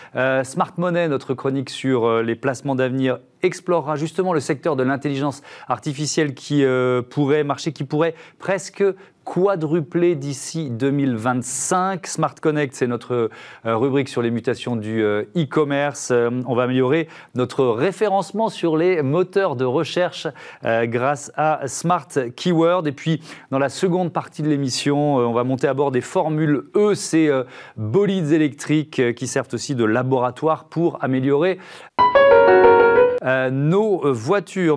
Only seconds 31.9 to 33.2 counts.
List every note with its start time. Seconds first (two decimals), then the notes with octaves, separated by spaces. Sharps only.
31.99 B5
32.15 C#5
32.31 A#4
32.47 F#4
32.64 A#4
32.80 A#4
32.96 B4